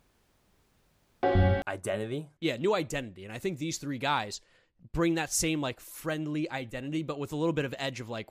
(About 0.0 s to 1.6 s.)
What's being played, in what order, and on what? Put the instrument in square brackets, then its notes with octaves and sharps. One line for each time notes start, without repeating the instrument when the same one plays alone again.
[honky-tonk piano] C#4 F#4 G4
[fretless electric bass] D1 F#2 F#3